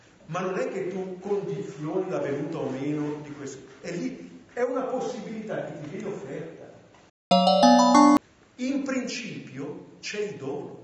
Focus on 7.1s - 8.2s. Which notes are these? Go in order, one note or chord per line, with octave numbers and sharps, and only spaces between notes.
F#3 C#5 F5
D5 F#5
B3 F5 G#5
G#5 B5
D4 A5 C#6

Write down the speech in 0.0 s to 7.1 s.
ma non è che tu condizioni la venuta o meno di questo, è lì, è una possibilità che ti viene offerta.